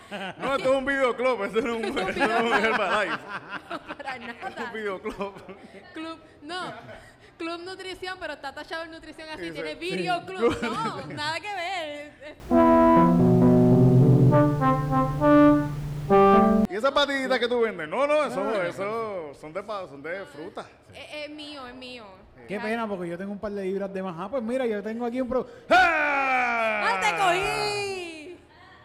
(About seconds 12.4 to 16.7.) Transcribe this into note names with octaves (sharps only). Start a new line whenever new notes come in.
B3 E4
F3
B2
B2
C3
D3
D4
C4
C4
D4
G3 G4
A3